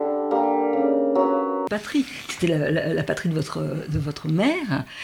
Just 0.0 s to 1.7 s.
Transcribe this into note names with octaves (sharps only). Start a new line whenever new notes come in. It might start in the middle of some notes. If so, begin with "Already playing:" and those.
Already playing: D3 G3
G3 A#3
C#3
F#3 B3